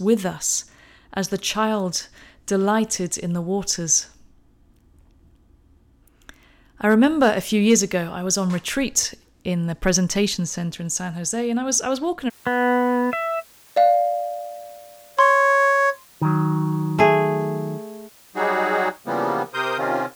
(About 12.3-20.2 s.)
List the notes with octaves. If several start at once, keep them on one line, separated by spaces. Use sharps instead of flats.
B3
E5
D5 F5
C#5 C6
D#3 F#3
A3 G#4
F#3 G3 D#4 F#4 G#4
C#3 E3 F3 G3 A#3 B3
C3 A#4 C5 D#6 G6
C3 D#3 C4 C#4 F4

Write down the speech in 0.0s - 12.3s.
with us, as the child delighted in the waters? I remember a few years ago I was on retreat in the presentation center in San Jose and I was I was walking